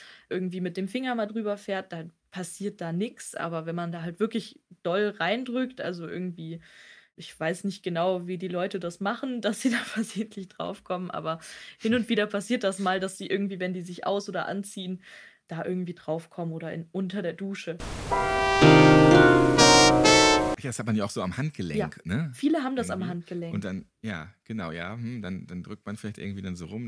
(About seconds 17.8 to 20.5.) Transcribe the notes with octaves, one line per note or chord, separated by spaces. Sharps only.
G4 E5 F5 B5
C3 D#3 D4 D#4 F4 A#4
F4 F#4
F#3 C4 D#4 A#4 C5 D6
A4 C5 E5 C#6